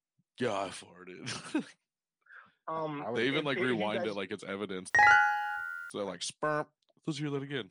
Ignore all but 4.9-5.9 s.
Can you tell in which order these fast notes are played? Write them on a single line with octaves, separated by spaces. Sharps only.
A#6 G#5 B6 F6 F#6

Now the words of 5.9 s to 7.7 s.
They're like, "Sperm." Let's hear that again.